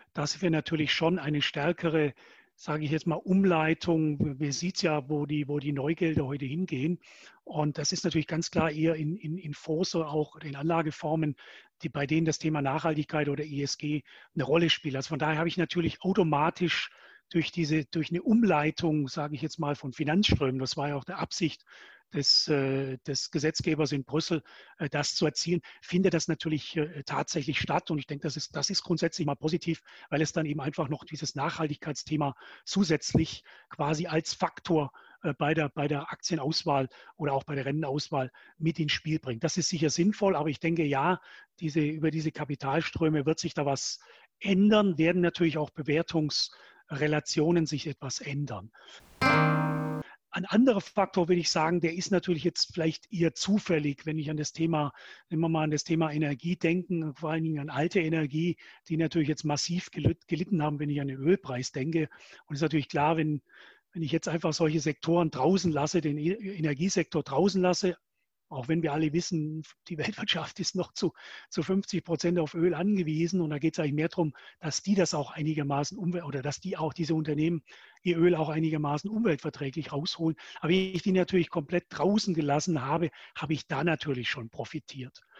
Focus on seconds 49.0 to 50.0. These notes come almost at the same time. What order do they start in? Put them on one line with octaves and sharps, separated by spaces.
C4 D4 A#3 D#3